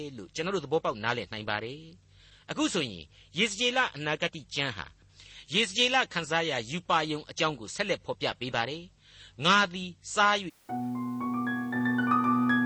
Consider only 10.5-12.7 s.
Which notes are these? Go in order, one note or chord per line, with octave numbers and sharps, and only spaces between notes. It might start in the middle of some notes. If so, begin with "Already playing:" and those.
B2 F#5
C6
B2 C#6
D6
G#6
B2 A6
A6
F#6
D6
D#6
B2 D6
G#6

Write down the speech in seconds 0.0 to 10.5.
လို့ကျွန်တော်တို့သဘောပေါက်နားလည်နိုင်ပါတယ်အခုဆိုရင်ယေစကြည်လအနာဂတိကျမ်းဟာယေစကြည်လခန်းစားရယူပါယုံအကြောင်းကိုဆက်လက်ဖော်ပြပေးပါတယ်ငါသည်စား၍